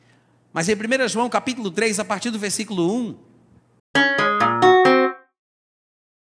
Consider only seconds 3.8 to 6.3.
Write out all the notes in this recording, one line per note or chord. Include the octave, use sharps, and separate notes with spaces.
C#4
G#3
A#2
F#4
C4